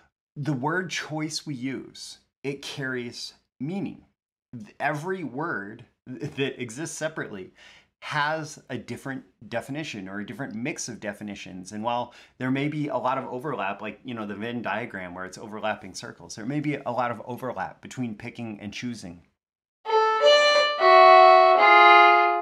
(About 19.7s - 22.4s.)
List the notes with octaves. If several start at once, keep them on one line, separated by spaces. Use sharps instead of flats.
A4
D5
F#4 E5
F4 G#4